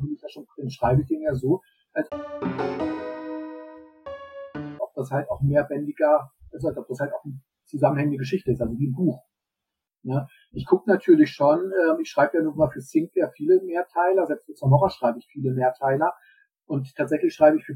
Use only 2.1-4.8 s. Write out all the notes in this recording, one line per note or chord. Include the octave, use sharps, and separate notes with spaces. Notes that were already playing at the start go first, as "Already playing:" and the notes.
D4
F#2 C3
C4 C#4 F4 F#4 G#4 A4
D#4 B4
C#5
D3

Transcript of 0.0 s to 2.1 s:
würde ich ja schon, dann schreibe ich den ja so, als